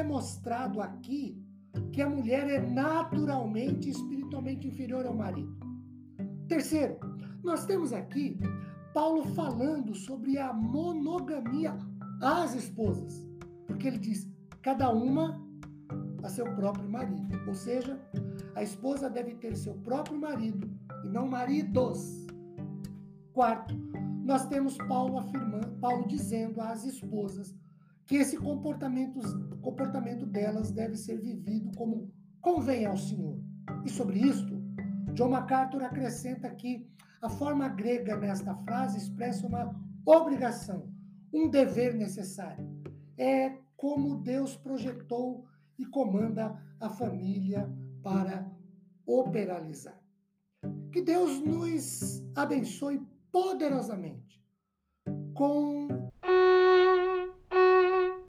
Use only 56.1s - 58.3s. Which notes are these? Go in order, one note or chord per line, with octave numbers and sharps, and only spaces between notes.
F#4
F#4